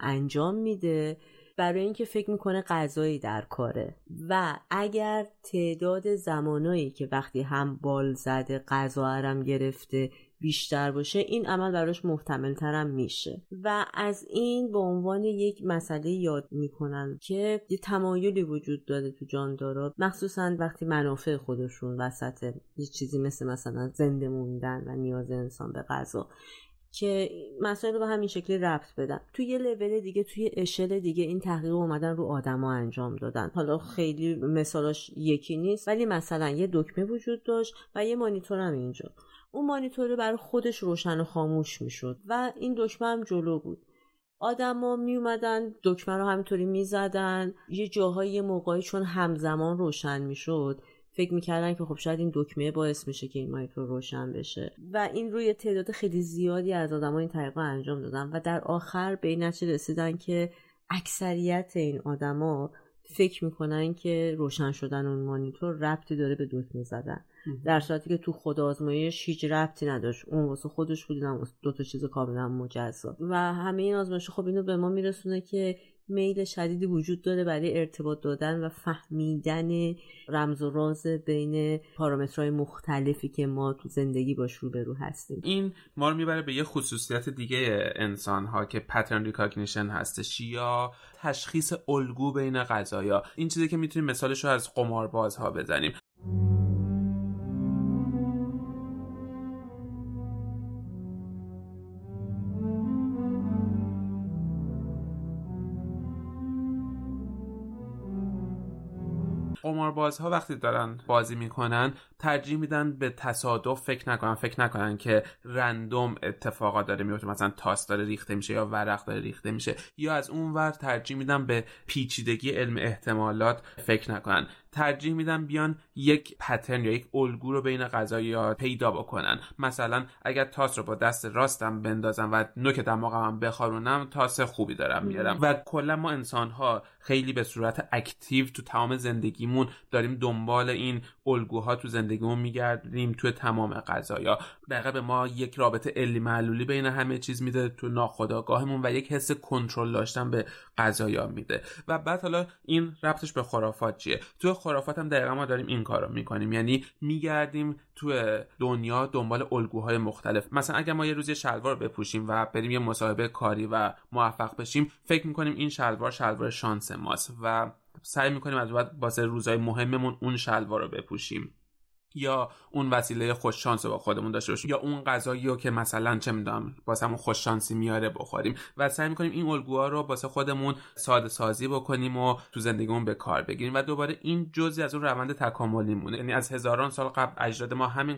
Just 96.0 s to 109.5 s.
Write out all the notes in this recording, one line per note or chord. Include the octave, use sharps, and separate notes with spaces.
G1 G2 F#3
G3
D2 C3 G3
B3
F#1 F#2 C4
C4
B1 A2 B3
F#1 F#2 F#3
A1 G2 G3
A3
C4
G1 G2 B3
A3
G3
D2 C3 E3
F#1 E2 B2 F#3
F#3
C4
C2 B2
A3
B1 B2 B3
G3
F#3
E3
F#1 E2 B2 F#3
G3